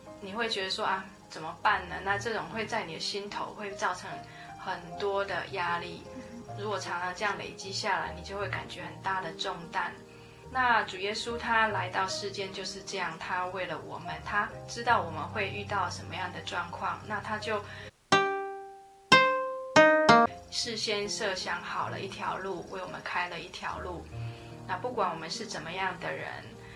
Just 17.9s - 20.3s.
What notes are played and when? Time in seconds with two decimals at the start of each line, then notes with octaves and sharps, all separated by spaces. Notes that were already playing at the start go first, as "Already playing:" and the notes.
18.12 G4
19.12 C5
19.76 D#4
20.09 A#3